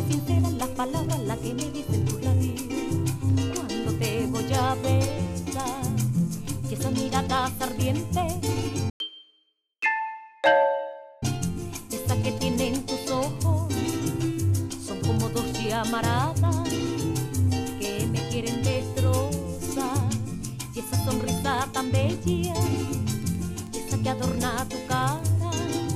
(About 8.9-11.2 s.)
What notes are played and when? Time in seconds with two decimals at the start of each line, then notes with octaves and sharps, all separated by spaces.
9.00 G7
9.82 A5 A6 C7 D#7 E7
10.44 C#5 D#5 F5 A5 G6 F#7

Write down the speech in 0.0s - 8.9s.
es sincera las palabras las que me dicen tus labios cuando te voy a besar. Y esa mirada ardiente,